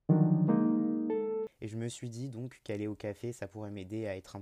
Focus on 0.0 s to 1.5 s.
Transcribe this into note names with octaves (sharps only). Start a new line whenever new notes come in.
D3 D#3 F3 F#3 D4
G#3 A#3 D#4
A4